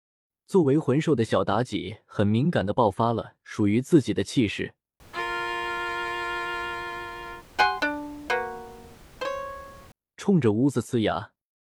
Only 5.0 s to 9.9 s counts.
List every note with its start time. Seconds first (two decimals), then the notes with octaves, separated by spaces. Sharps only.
5.14 F4 A#4
7.59 G4 F#5 G#5 C6
7.82 D4
8.30 A#3 F#4 B4
9.21 C5 C#5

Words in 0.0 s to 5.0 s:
作为魂兽的小妲己很敏感的爆发了属于自己的气势，